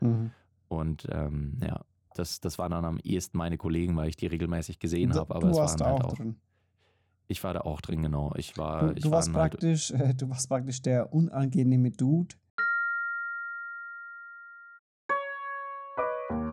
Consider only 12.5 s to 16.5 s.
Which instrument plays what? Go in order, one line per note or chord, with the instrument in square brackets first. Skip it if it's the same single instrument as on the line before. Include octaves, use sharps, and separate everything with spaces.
[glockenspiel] F6 A#6
[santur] C#5
[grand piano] B4 D#5 D6
D#2